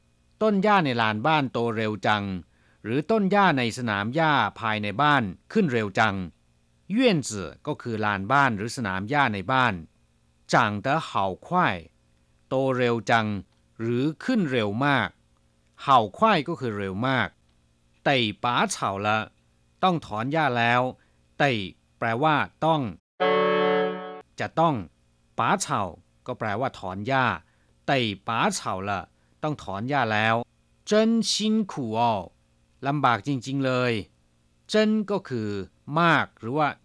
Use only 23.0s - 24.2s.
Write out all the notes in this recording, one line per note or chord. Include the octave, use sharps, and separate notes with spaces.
D3 F#3